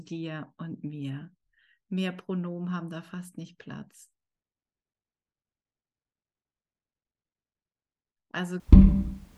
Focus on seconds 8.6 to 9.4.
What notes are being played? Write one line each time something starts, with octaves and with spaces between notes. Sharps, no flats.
G3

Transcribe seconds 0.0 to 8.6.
dir und mir. Mehr Pronomen haben da fast nicht Platz. Also